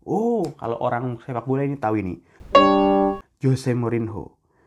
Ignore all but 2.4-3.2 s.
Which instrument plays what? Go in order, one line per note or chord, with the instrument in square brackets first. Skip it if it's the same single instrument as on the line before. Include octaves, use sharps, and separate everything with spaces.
[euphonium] G3 [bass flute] D4 [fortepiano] C#5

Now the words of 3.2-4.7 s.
Jose Mourinho.